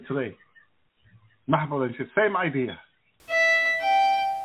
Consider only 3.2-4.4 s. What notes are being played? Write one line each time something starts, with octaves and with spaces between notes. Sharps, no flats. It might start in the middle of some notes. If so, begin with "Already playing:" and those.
E5
G5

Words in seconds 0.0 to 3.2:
today. My brother and sister, same idea.